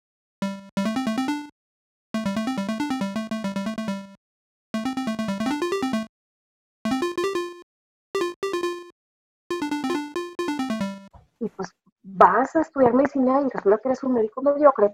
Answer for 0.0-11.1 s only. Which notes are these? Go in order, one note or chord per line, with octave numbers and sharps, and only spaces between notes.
G3
G3
A3
C4
A3
C4
D4
A3
G3
A3
C4
G3
A3
D4
C4
G3
A3
A3
G3
G3
A3
A3
G3
A3
C4
C4
A3
A3
G3
A3
C4
D4
F4
G4
C4
A3
A3
C4
F4
F4
G4
F4
G4
F4
G4
F4
F4
F4
D4
D4
C4
F4
D4
F4
F4
D4
C4
A3
G3